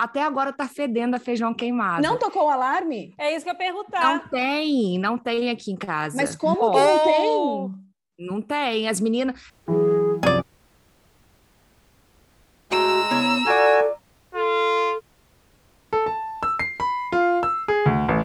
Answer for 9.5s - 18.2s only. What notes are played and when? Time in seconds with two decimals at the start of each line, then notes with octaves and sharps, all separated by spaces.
9.68 E3 F#3 G#4
10.23 C2 F#2 F3 G#4 D5
12.71 A2 G#3 F#4 G5 A#5 E6
13.11 C#3 B3 E4 C#5
13.46 F4 F#4 A4 D5 G#5
14.35 F4 A4
15.93 A4
16.06 A5
16.43 E6
16.59 C7
16.80 B5
17.12 F4
17.43 E6
17.68 G#4
17.86 D2
18.08 A1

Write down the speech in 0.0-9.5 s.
Até agora tá fedendo a feijão queimado. Não tocou o alarme? É isso que eu ia Não perguntar. tem, não tem aqui em casa. Mas como Ó, que não Oh. tem? Não tem, as meninas.